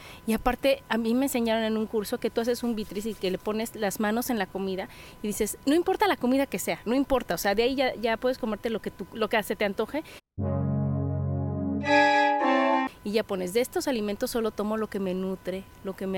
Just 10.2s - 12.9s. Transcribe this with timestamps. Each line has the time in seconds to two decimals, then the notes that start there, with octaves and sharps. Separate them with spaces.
10.37 F#2 C#3 G#3
11.83 D4 G#4 B6 D7 D#7
12.41 C4 E4 C#5 A5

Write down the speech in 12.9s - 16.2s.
y ya pones, de estos alimentos solo tomo lo que me nutre, lo que me